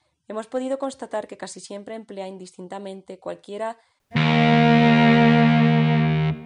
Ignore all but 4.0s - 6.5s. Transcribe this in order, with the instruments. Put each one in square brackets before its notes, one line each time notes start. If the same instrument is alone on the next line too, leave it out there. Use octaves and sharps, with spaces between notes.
[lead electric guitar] D#2 [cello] A#3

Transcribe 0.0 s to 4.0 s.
hemos podido constatar que casi siempre emplea indistintamente cualquiera